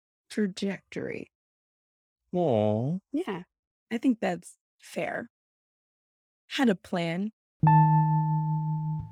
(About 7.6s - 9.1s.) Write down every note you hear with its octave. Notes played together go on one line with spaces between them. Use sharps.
D#3 A5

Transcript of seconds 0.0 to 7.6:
trajectory. oh, Yeah, I think that's fair. Had a plan.